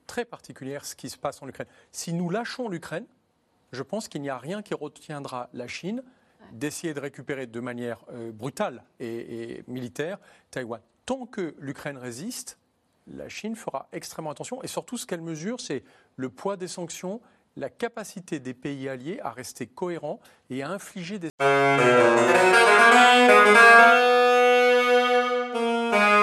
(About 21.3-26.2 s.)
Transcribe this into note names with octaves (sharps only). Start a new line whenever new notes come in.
C#3
B2
A#2
B2
F3
F#3
A#3
G#3
A#3
B3
G#3
G#3
A#3
B3
A#3
G#3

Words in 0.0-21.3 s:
très particulière ce qui se passe en Ukraine. Si nous lâchons l'Ukraine, je pense qu'il n'y a rien qui retiendra la Chine d'essayer de récupérer de manière euh, brutale et militaire Taïwan. Tant que l'Ukraine résiste, la Chine fera extrêmement attention. Et surtout, ce qu'elle mesure, c'est le poids des sanctions, la capacité des pays alliés à rester cohérents et à infliger des